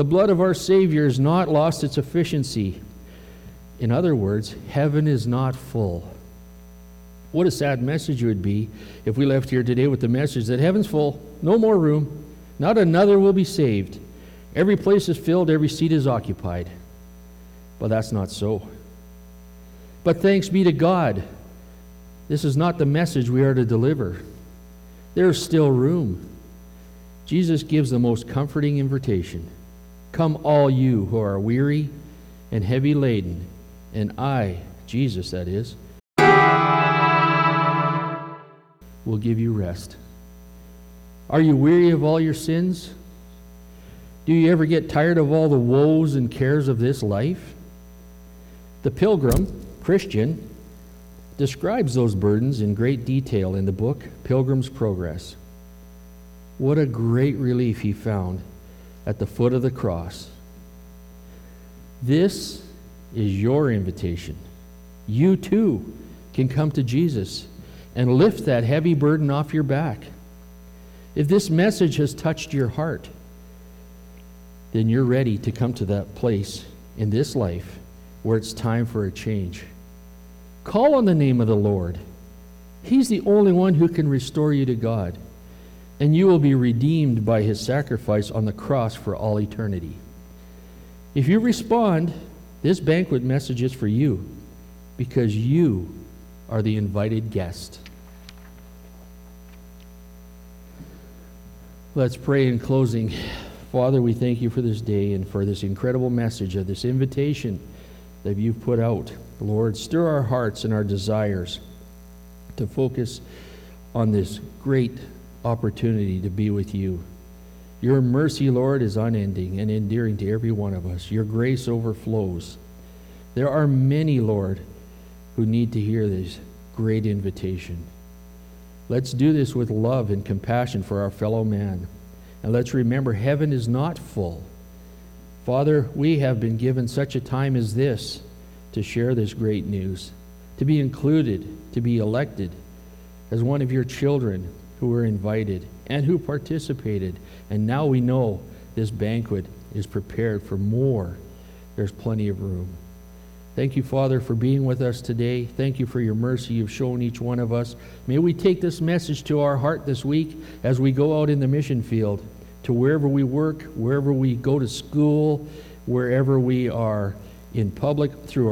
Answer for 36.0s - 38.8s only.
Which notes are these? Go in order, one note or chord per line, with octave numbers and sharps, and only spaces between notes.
D3 E3 E4 G4 G#4 F#5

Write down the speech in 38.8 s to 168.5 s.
will give you rest. Are you weary of all your sins? Do you ever get tired of all the woes and cares of this life? The pilgrim, Christian, describes those burdens in great detail in the book Pilgrim's Progress. What a great relief he found at the foot of the cross. This is your invitation. You too can come to Jesus and lift that heavy burden off your back. If this message has touched your heart, then you're ready to come to that place in this life where it's time for a change. Call on the name of the Lord. He's the only one who can restore you to God, and you will be redeemed by his sacrifice on the cross for all eternity. If you respond, this banquet message is for you because you are the invited guest. Let's pray in closing Father, we thank you for this day and for this incredible message of this invitation that you've put out. Lord, stir our hearts and our desires to focus on this great opportunity to be with you. Your mercy, Lord, is unending and endearing to every one of us. Your grace overflows. There are many, Lord, who need to hear this great invitation. Let's do this with love and compassion for our fellow man. And let's remember, heaven is not full. Father, we have been given such a time as this to share this great news, to be included, to be elected as one of your children who were invited and who participated. And now we know this banquet is prepared for more. There's plenty of room. Thank you, Father, for being with us today. Thank you for your mercy you've shown each one of us. May we take this message to our heart this week as we go out in the mission field, to wherever we work, wherever we go to school, wherever we are in public, through